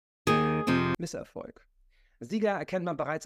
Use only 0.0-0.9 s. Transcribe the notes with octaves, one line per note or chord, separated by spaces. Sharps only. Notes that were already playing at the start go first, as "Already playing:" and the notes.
D#2 D#3 G#4
F2 C3 F3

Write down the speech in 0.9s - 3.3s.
Misserfolg. Sieger erkennt man bereits